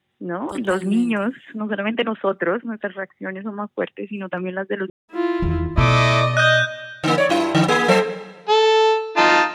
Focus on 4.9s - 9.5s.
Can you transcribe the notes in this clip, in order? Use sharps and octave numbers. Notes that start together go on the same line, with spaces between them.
E4 F4
E2 D#3
B2 A3 E4 D5 D#5 D6
D#5 F#6 G6
D3 A#3
C#5 D5
G2 E4
D3
A#3 G#4
F#3 A4 C5
A4
D#4 F4 A5